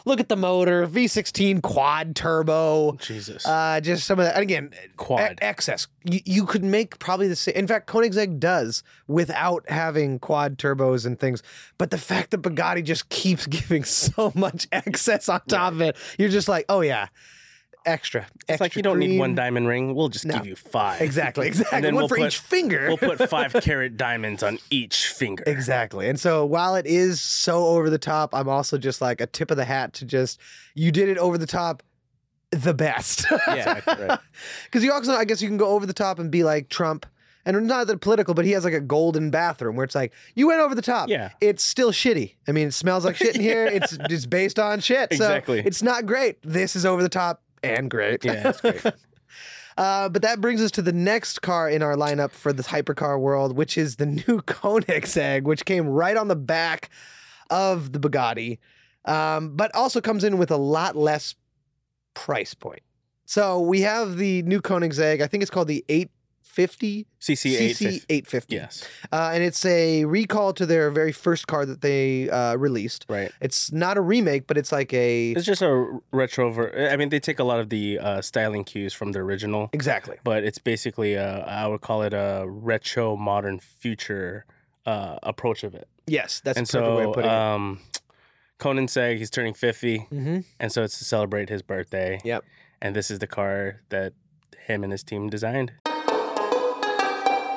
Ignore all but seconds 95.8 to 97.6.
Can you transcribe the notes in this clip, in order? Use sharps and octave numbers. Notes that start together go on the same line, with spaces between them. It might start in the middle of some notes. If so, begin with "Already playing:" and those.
D#4
A3
G#3
B4
G#4
G4
G5